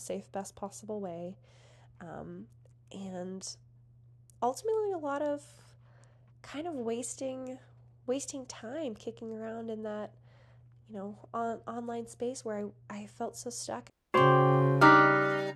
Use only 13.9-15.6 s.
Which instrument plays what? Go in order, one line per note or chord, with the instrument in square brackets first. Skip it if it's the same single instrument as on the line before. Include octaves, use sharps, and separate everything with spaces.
[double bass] C#3 [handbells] F#4 C5 C6 [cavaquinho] D5 G5
[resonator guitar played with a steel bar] G3 D#4 [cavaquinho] D6 D#6 [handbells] F6 F#6 B6